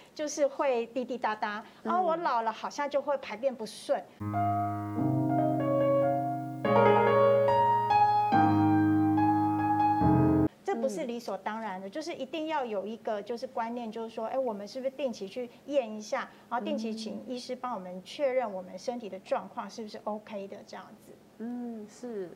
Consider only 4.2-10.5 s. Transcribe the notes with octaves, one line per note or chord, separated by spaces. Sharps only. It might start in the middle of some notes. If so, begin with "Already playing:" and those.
Already playing: G#2
F5
C3 D#3 A#3
F5
D#5
C#5
C#5
F5
A#2 G#3 C#5
A#4
G#4
A#4
C#5
A#5
G#5
G#2 D#3 A#3 G5
G#5
G#5
G#5
F2 C3 D#3 G#3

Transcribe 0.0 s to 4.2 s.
就是会滴滴答答，然后我老了好像就会排便不顺，